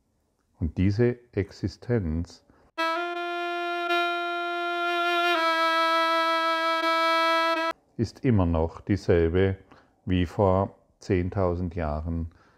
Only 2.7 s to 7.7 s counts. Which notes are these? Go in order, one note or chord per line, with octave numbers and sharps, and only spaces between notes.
E4
F4
F4
F4
E4
E4
E4